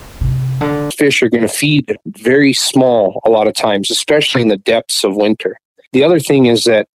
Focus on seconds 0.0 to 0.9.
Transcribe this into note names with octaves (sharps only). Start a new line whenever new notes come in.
C3
D3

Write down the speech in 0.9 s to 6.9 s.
fish are going to feed very small a lot of times, especially in the depths of winter. The other thing is that,